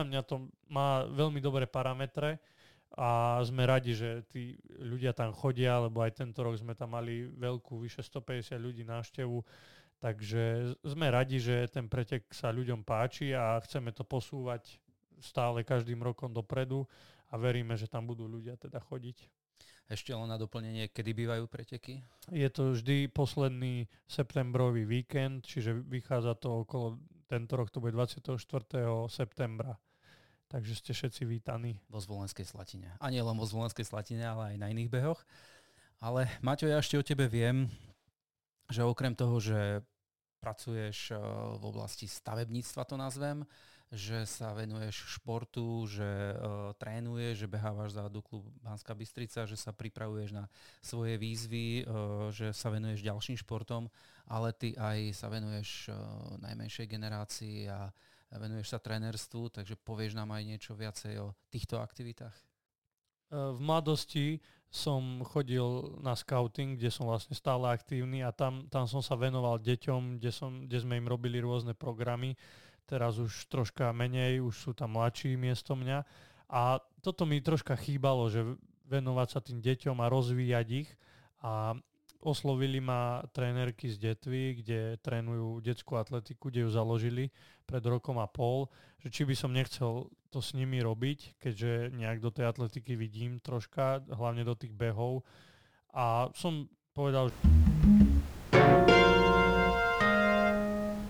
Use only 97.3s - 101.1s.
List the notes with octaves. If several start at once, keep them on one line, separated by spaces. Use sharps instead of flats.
D#2
D#3
G#3
C#2
A#1 B2 D3 F#3 F4 G4 C#5 A6
A#4 C5 F5
G#3 D#5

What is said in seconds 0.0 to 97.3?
mňa to má veľmi dobré parametre a sme radi, že tí ľudia tam chodia, lebo aj tento rok sme tam mali veľkú, vyše 150 ľudí návštevu, takže sme radi, že ten pretek sa ľuďom páči a chceme to posúvať stále každým rokom dopredu a veríme, že tam budú ľudia teda chodiť. Ešte len na doplnenie, kedy bývajú preteky? Je to vždy posledný septembrový víkend, čiže vychádza to okolo, tento rok to bude 24. septembra. Takže ste všetci vítaní. Vo Zvolenskej Slatine. A nie len vo Zvolenskej Slatine, ale aj na iných behoch. Ale Maťo, ja ešte o tebe viem, že okrem toho, že pracuješ eh, v oblasti stavebníctva, to nazvem, že sa venuješ športu, že uh, trénuješ, že behávaš za Duklu Banská Bystrica, že sa pripravuješ na svoje výzvy, uh, že sa venuješ ďalším športom, ale ty aj sa venuješ najmenšej generácii a venuješ sa trénerstvu, takže povieš nám aj niečo viacej o týchto aktivitách? V mladosti som chodil na scouting, kde som vlastne stále aktívny a tam, tam som sa venoval deťom, kde, som, kde sme im robili rôzne programy. Teraz už troška menej, už sú tam mladší miesto mňa. A toto mi troška chýbalo, že venovať sa tým deťom a rozvíjať ich. A oslovili ma trénerky z Detvy, kde trénujú detskú atletiku, kde ju založili pred rokom a pol, že či by som nechcel to s nimi robiť, keďže nejak do tej atletiky vidím troška, hlavne do tých behov. A som povedal,